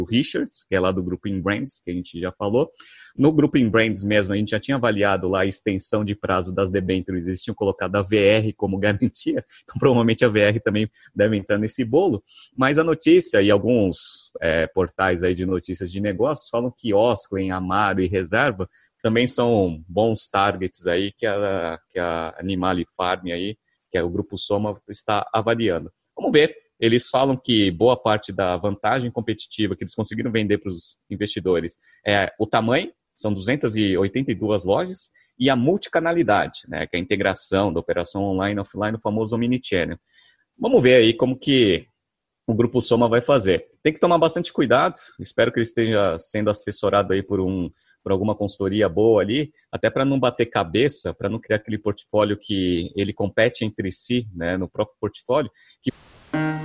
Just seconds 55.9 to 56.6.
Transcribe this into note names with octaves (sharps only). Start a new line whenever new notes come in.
D#3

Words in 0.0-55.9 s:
o Richards, que é lá do grupo In Brands, que a gente já falou. No grupo In Brands mesmo, a gente já tinha avaliado lá a extensão de prazo das debêntures, eles tinham colocado a VR como garantia, então provavelmente a VR também deve entrar nesse bolo. Mas a notícia e alguns é, portais aí de notícias de negócios falam que Osclen, Amaro e Reserva também são bons targets aí que a, que a Animale Farm aí, que é o grupo Soma, está avaliando. Vamos ver. Eles falam que boa parte da vantagem competitiva que eles conseguiram vender para os investidores é o tamanho, são 282 lojas, e a multicanalidade, né, que é a integração da operação online e offline, o famoso omnichannel. Vamos ver aí como que o Grupo Soma vai fazer. Tem que tomar bastante cuidado, espero que ele esteja sendo assessorado aí por um por alguma consultoria boa ali, até para não bater cabeça, para não criar aquele portfólio que ele compete entre si, né, no próprio portfólio, que